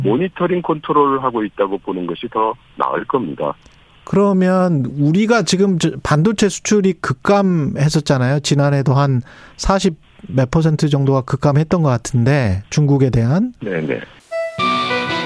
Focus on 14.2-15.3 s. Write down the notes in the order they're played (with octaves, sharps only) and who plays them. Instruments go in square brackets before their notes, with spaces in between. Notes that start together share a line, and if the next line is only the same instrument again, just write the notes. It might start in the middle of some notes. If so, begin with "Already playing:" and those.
[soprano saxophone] E5
[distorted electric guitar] B2 F#3 [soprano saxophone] D6
[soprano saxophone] B4
[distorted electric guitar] F3 [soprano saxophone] E4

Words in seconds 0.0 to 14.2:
모니터링 컨트롤을 하고 있다고 보는 것이 더 나을 겁니다. 그러면 우리가 지금 반도체 수출이 급감했었잖아요. 지난해도 한 40 몇 퍼센트 정도가 급감했던 것 같은데 중국에 대한 네네.